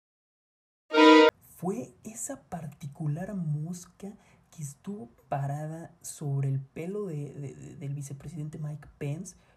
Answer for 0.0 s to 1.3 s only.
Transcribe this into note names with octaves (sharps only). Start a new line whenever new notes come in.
D#4 A#4 B4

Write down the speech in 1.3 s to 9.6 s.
fue esa particular mosca que estuvo parada sobre el pelo de, de, del vicepresidente Mike Pence